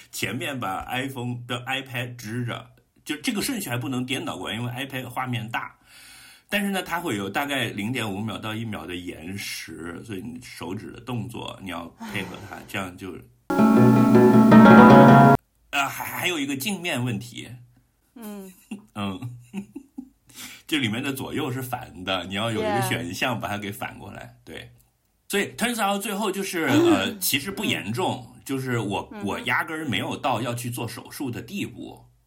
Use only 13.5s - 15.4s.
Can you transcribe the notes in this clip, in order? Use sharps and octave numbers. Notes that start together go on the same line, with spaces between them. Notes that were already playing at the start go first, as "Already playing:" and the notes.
Already playing: F#3 C#4 D#4
A3
B2
A3
B2
A3
A3 D#4
C#4
F#3
B3
C#3 C#4
C#3 C#4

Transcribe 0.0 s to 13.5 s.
前面把 iPhone 的 iPad 支着，就这个顺序还不能颠倒过来，因为 iPad 画面大。但是呢，它会有大概零点五秒到一秒的延时，所以你手指的动作你要配合它，这样就，